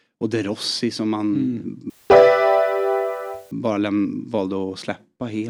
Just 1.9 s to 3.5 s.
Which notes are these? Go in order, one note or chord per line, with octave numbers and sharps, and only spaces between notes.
G4 B4 D5 E5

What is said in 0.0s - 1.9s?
och De Rossi som man mm.